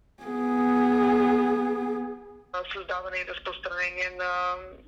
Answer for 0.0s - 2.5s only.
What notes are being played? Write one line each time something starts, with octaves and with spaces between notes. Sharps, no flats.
B3 G#4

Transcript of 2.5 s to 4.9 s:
създаване и разпространение на